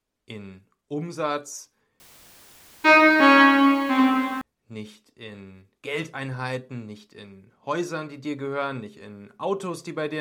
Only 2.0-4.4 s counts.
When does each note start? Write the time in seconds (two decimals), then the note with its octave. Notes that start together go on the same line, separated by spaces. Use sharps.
2.85 D#4
3.20 C#4
3.89 C4